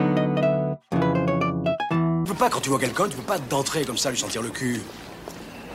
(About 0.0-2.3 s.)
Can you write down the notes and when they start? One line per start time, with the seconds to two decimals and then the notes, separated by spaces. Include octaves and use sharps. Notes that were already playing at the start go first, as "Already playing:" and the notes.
Already playing: D2 D3 F#3 B3 D#4
0.17 D#5
0.37 D#5
0.43 E5
0.92 F2 C#3 E3
1.02 B4
1.15 C5
1.28 C#5
1.41 D5
1.66 E5
1.80 G#5
1.91 E2 C3 E3 A5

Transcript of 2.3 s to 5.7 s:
peux pas, quand tu vois quelqu'un, tu peux pas d'entrer comme ça, lui sentir le cul.